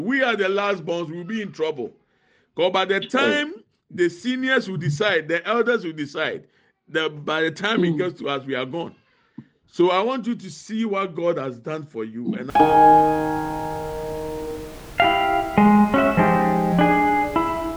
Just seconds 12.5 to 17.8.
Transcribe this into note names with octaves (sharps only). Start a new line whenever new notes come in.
D#3 G#5
E4 G4 F5
G#3
C#4 F#4 E5
F3 G#3 D#4 G4
D4 G#4
E4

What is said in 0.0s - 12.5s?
we are the last borns. We will be in trouble. Because by the time the seniors will decide the elders will decide that by the time it gets to us we are gone so i want you to see what god has done for you and